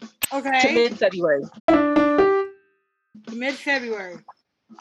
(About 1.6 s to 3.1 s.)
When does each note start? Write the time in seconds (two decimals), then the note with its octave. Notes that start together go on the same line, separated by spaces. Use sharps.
1.68 E4
1.73 D4
1.96 D4
2.18 G4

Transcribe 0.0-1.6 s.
Okay. to Okay. mid February.